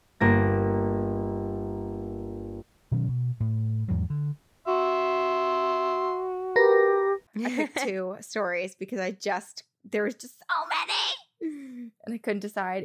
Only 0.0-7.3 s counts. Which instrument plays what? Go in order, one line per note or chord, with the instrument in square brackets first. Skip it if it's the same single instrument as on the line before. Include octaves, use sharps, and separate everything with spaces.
[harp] G1 A#3 A#6
[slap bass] B2 D#3 F#3 C#4
B2
A2
E2 G#2 F3 F#3
D3
[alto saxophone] F#4 [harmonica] E5 C6
[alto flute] G4 [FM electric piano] A#4 B4 A#6